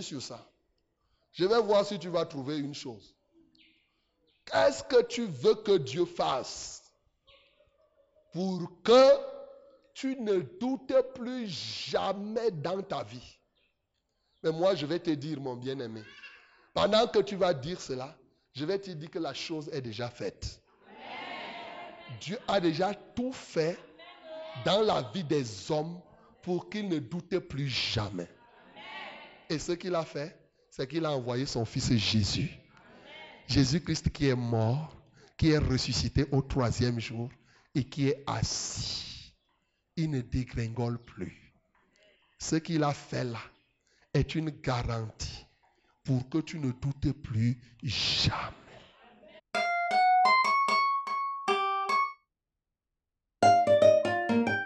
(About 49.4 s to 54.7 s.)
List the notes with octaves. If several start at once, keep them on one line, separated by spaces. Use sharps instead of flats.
F5
F#5
C6
C#6
C#6
C#6
G4
C#6
F5
D5
D#5
F4
A#3
G5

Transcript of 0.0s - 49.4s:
sur ça. Je vais voir si tu vas trouver une chose. Qu'est-ce que tu veux que Dieu fasse pour que tu ne doutes plus jamais dans ta vie? Mais moi, je vais te dire, mon bien-aimé, pendant que tu vas dire cela, je vais te dire que la chose est déjà faite. Dieu a déjà tout fait dans la vie des hommes pour qu'ils ne doutent plus jamais. Et ce qu'il a fait, c'est qu'il a envoyé son fils Jésus. Jésus-Christ qui est mort, qui est ressuscité au troisième jour et qui est assis. Il ne dégringole plus. Ce qu'il a fait là est une garantie pour que tu ne doutes plus jamais.